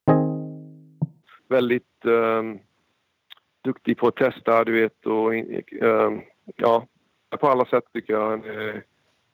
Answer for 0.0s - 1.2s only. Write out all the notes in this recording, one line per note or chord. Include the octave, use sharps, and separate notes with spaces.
D#3 C4 G#4 D#5